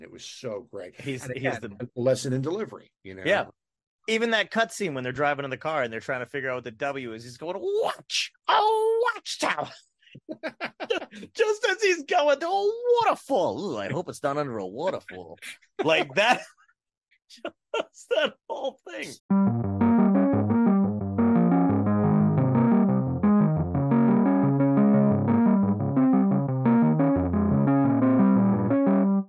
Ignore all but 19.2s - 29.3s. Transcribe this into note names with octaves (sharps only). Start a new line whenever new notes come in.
G3
A#2
G2
A#3
G3
C#4
G#2
A#3
G3
G#2
G2
A#3
F3
C#4
G#2
G#3
D#3
G#2
C3
A#3
G3
C3
F2
G#3
D#3
F2
C#3
A#3
G3
C#4
C#3
C#4
G#3
C#3
G#2
A#3
G3
G#2
C#3
C4
G3
C#3
C3
A#3
D#3
C#4
F2
G#3
C#3
C#4
A#2
C4
G3
A#2
G2
C#4
G3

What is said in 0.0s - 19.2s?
It was so great. He's And he's the lesson in delivery. You know, Yeah. Even that cutscene when they're driving in the car and they're trying to figure out what the W is, he's going, Watch! Oh, watchtower! Just as he's going to a waterfall. Ooh, I hope it's not under a waterfall. like that. Just that whole thing.